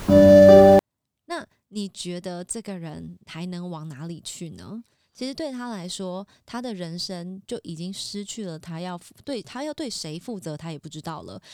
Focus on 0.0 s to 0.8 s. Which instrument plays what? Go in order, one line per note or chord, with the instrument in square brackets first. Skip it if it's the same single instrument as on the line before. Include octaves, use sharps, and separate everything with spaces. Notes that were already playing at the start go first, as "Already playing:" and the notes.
[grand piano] G2 [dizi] D5
[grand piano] G4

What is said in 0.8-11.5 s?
那你觉得这个人还能往哪里去呢？其实对他来说，他的人生就已经失去了他要对他要对谁负责，他也不知道了。